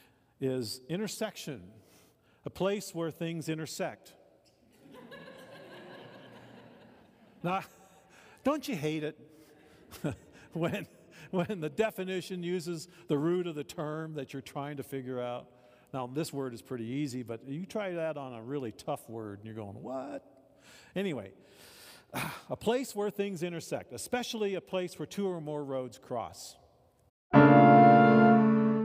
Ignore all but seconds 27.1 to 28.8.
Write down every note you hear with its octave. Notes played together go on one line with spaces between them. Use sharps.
A#2 C#3 A3 D4 F4 F5